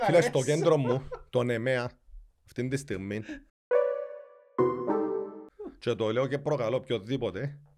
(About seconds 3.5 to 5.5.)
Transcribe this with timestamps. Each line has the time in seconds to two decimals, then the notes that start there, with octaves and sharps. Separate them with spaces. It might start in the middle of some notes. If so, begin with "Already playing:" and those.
3.71 B4 C#5 D5
4.58 E2 C3 E3 B3 F#4 C6
4.87 G3 G#3 D#4 G4 A4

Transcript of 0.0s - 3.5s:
φίλε, στο κέντρο μου, τον ΕΜΕΑ, αυτή τη στιγμή,